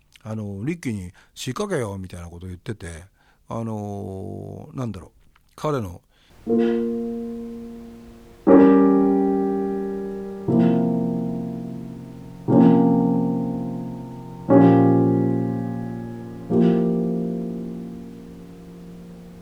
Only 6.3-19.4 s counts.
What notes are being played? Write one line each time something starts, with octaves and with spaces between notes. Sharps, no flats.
A#3 F4 A#4
G3 C#4 G4 A#4
C3 F3 A#3 E4
C3 F3 A#3 C#4
A#2 F3 A#3 C#4 G4
F3 A#3 E4 G4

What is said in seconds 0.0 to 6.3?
あのリッキーに「仕掛けよ」みたいなこと言っててあのーなんだろう彼の